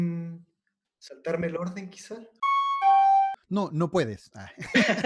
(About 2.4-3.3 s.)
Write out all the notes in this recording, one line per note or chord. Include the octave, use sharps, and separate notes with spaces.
C#6
G5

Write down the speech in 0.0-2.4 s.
saltarme el orden quizás?